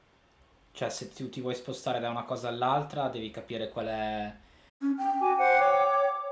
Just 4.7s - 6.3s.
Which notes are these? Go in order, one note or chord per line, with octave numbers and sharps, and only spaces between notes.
C#4
G5
F#4 G#5 D6
C5 F#5
C#5 D6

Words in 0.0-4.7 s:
Cioè, se tu ti vuoi spostare da una cosa all'altra, devi capire qual è